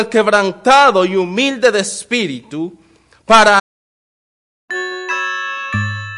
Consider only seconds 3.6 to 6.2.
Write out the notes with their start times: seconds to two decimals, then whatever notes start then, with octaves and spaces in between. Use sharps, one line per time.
4.71 F#4 C#5 A6
5.09 C#5 B5 E6 G#6 E7
5.73 G#2 D6 A6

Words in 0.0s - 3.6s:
el quebrantado y humilde de espíritu, para